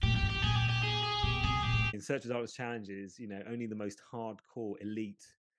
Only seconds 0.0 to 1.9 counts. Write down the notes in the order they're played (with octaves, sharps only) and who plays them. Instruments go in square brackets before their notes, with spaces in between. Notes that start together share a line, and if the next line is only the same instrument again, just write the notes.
[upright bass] A2 [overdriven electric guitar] G4
[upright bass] G2 [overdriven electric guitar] G4
[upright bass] G#2
[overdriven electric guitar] G4
[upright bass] A#2 [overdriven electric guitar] G#4
[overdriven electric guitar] G4
G4
G#4
G#4
[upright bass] B2 [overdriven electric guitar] G4
[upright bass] C3 [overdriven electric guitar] G#4
[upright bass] A#2 [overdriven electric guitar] G4
[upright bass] A2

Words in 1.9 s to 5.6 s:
In Search of Darkness challenge is, you know, only the most hardcore elite